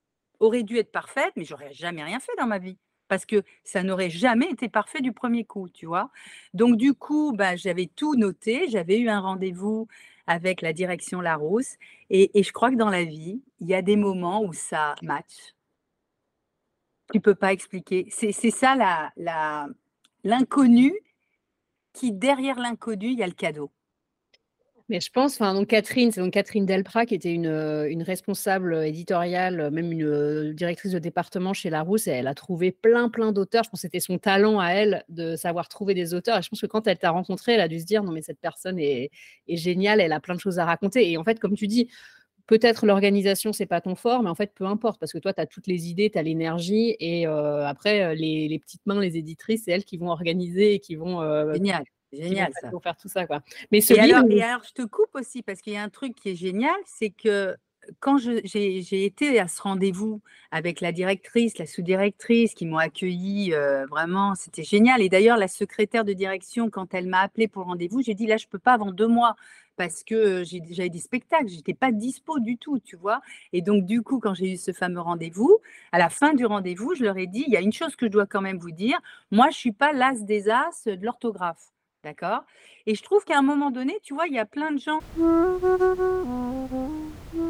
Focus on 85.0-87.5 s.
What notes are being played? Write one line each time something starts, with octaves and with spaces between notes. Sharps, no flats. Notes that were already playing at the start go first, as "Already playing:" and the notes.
E4
F#4
F#4
F#4
F#4
B3
C4
C4
D#4
E4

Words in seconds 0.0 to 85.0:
auraient dû être parfaites, mais j'aurais jamais rien fait dans ma vie parce que ça n'aurait jamais été parfait du premier coup, tu vois. Donc du coup, bah, j'avais tout noté, j'avais eu un rendez-vous avec la direction Larousse, et, et je crois que dans la vie, il y a des moments où ça match. Tu peux pas expliquer. C'est ça l'inconnu qui derrière l'inconnu, il y a le cadeau. Mais je pense, enfin, donc Catherine, c'est donc Catherine Delprat qui était une, euh, responsable éditoriale, même une euh, directrice de département chez Larousse, et elle a trouvé plein, plein d'auteurs. Je pense que c'était son talent à elle de savoir trouver des auteurs. Et je pense que quand elle t'a rencontré, elle a dû se dire non, mais cette personne est géniale, elle a plein de choses à raconter. Et en fait, comme tu dis, peut-être l'organisation, c'est pas ton fort, mais en fait, peu importe, parce que toi, tu as toutes les idées, tu as l'énergie, et euh, après, les, les, petites mains, les éditrices, c'est elles qui vont organiser et qui vont. Génial. Génial ça. Pour faire tout ça, quoi. Mais et, alors, et alors, je te coupe aussi parce qu'il y a un truc qui est génial, c'est que quand j'ai été à ce rendez-vous avec la directrice, la sous-directrice qui m'ont accueilli, euh, vraiment, c'était génial. Et d'ailleurs, la secrétaire de direction, quand elle m'a appelé pour le rendez-vous, j'ai dit là, je peux pas avant deux mois parce que j'avais des spectacles, j'étais pas dispo du tout, tu vois? Et donc, du coup, quand j'ai eu ce fameux rendez-vous, à la fin du rendez-vous, je leur ai dit il y a une chose que je dois quand même vous dire. Moi, je suis pas l'as des as de l'orthographe. D'accord? Et je trouve qu'à un moment donné, tu vois, il y a plein de gens